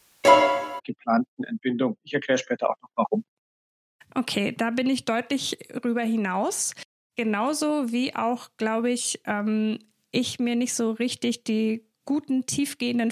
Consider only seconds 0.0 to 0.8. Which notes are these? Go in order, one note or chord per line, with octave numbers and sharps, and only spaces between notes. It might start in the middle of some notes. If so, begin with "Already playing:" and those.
C#5 E5 F5 B5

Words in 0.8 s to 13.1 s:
geplanten Entbindung. Ich erkläre später auch noch warum. Okay, da bin ich deutlich rüber hinaus. Genauso wie auch, glaube ich, ähm, ich mir nicht so richtig die guten, tiefgehenden,